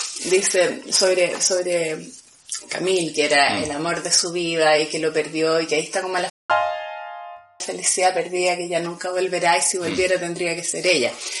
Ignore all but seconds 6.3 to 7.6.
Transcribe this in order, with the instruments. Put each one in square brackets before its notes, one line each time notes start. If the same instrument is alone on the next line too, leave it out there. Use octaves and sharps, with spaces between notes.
[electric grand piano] D#5 F5 G#5 A5 C6 F6